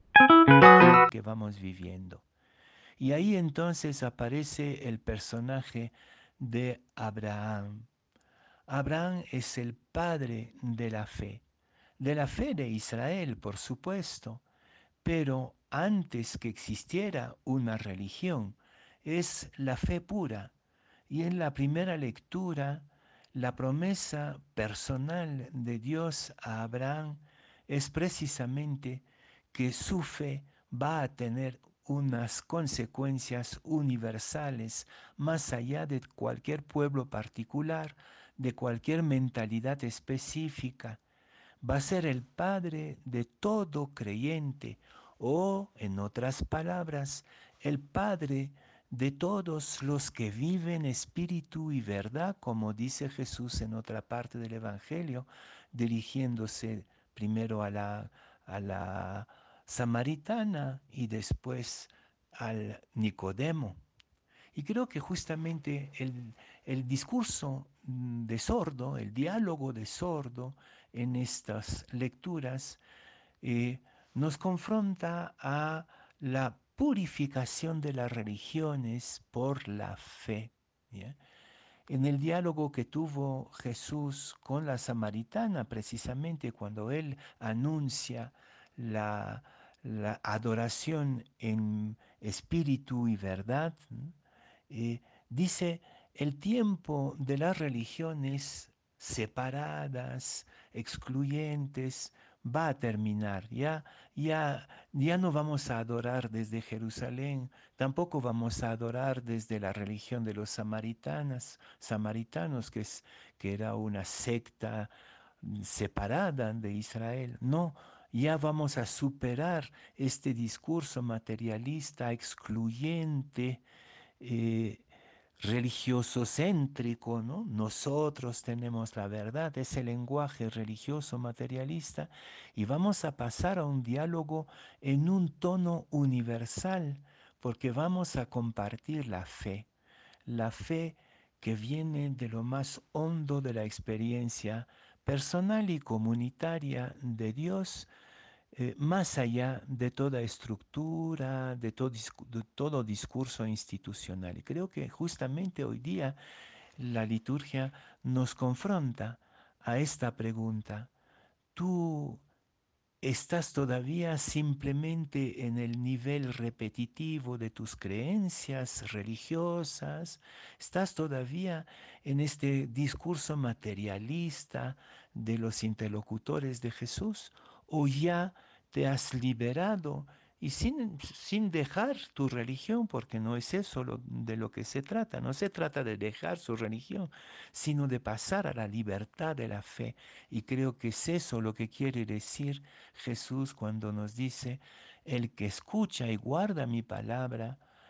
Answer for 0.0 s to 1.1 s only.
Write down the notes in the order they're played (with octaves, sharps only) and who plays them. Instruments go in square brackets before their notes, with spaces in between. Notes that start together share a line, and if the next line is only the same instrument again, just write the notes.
[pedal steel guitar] C4 G#5
E4
C#3 B4
[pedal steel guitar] F#3 F#4 [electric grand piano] B4 G#5 D#6
[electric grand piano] B2 F3 A5 [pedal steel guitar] F#4 B4
[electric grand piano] E6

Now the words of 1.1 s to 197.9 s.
que vamos viviendo. Y ahí entonces aparece el personaje de Abraham, Abraham es el padre de la fe, de la fe de Israel, por supuesto, pero antes que existiera una religión, es la fe pura, Y en la primera lectura, la promesa personal de Dios a Abraham es precisamente que su fe va a tener unas consecuencias universales más allá de cualquier pueblo particular, de cualquier mentalidad específica. Va a ser el Padre de todo creyente o, en otras palabras, el Padre de todos los que viven espíritu y verdad, como dice Jesús en otra parte del Evangelio, dirigiéndose primero a la, a la samaritana y después al Nicodemo. Y creo que justamente el, discurso de sordo, el diálogo de sordo en estas lecturas, eh, nos confronta a la purificación de las religiones por la fe. En el diálogo que tuvo Jesús con la samaritana, precisamente cuando él anuncia la, la adoración en espíritu y verdad, eh, dice, el tiempo de las religiones separadas, excluyentes, va a terminar. Ya, ya, ya no vamos a adorar desde Jerusalén, tampoco vamos a adorar desde la religión de los samaritanos, samaritanos que, es, que era una secta separada de Israel. No, ya vamos a superar este discurso materialista, excluyente, eh, religioso céntrico, ¿no? Nosotros tenemos la verdad, ese lenguaje religioso materialista, y vamos a pasar a un diálogo en un tono universal, porque vamos a compartir la fe, la fe que viene de lo más hondo de la experiencia personal y comunitaria de Dios, eh, más allá de toda estructura, de todo, de todo discurso institucional. Y creo que justamente hoy día la liturgia nos confronta a esta pregunta. ¿Tú estás todavía simplemente en el nivel repetitivo de tus creencias religiosas, estás todavía en este discurso materialista de los interlocutores de Jesús o ya te has liberado y sin, sin, dejar tu religión, porque no es eso de lo que se trata, no se trata de dejar su religión, sino de pasar a la libertad de la fe. Y creo que es eso lo que quiere decir Jesús cuando nos dice, el que escucha y guarda mi palabra,